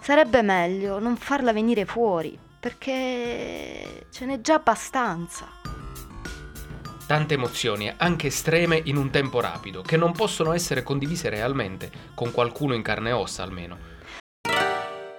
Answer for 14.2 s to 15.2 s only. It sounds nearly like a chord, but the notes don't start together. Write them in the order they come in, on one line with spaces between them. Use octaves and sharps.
A#4 E5 D5 F#5 G4